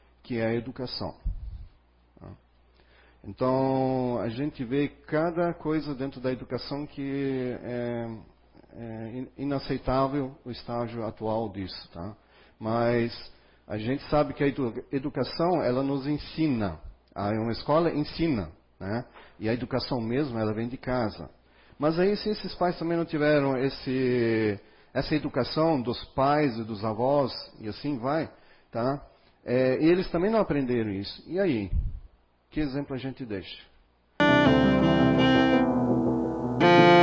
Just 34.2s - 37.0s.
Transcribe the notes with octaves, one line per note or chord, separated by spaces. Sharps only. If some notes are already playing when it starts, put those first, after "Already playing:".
Already playing: D2 E3 G3 D4
C3
D2 C4
G3
E3 C4
C3
C2 C4
C2
B3
B2
C2
C2
B3
B2
D3 F3
D3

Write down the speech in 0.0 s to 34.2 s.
que é a educação. Tá? Então, a gente vê cada coisa dentro da educação que é, é inaceitável o estágio atual disso. Tá? Mas a gente sabe que a educação, ela nos ensina. Uma escola ensina, né? E a educação mesmo, ela vem de casa. Mas aí, se esses pais também não tiveram esse, essa educação dos pais e dos avós, e assim vai, tá? É, eles também não aprenderam isso. E aí? Que exemplo a gente deixa?